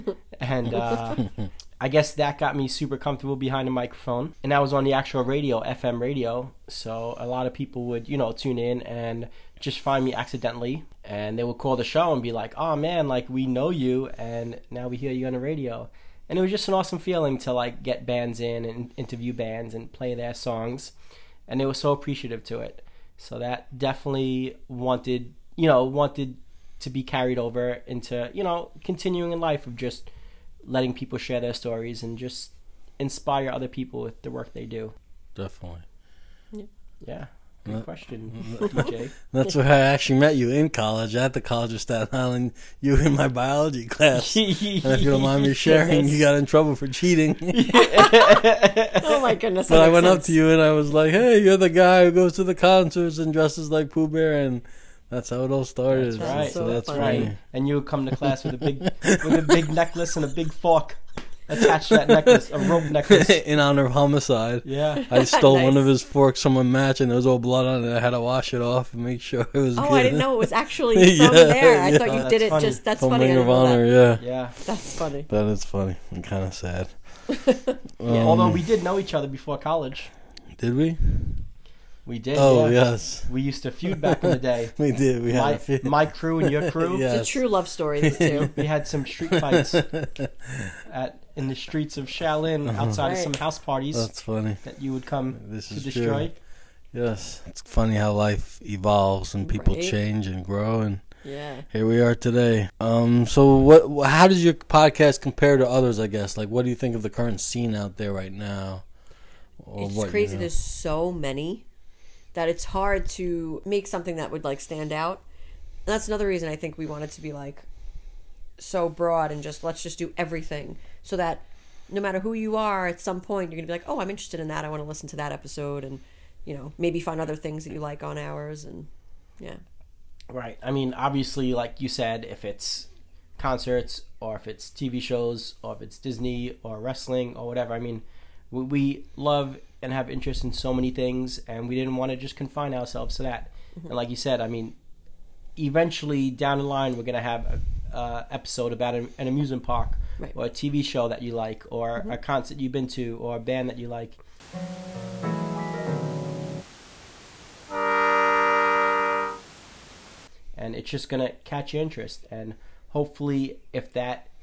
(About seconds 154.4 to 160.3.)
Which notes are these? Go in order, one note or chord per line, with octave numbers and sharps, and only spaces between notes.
F3 F#3
A#2
E3 G#3 A3 E4 F#4 G#4
G#5 D6 B6
A#4 D#5
A#2 D3 D#3 F#3 B3 C4
G3 D4 A#4 D#6